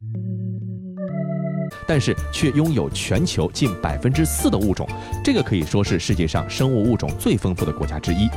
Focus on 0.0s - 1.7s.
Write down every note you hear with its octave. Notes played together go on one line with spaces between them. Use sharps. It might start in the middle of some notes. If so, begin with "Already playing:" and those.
Already playing: A2
F#3
F#3
D5
D3 E5